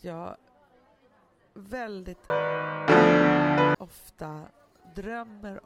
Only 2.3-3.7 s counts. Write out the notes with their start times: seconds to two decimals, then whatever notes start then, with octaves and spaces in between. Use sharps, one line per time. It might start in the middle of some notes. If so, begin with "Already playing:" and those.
Already playing: G#2 D#3 B4 D5
2.88 D2 D3 F3 B3
3.58 B4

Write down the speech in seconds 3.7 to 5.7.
ofta drömmer